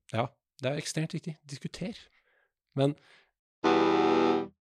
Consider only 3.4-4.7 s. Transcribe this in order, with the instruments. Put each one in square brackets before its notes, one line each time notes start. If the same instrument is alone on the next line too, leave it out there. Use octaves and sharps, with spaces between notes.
[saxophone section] E2 B2 G3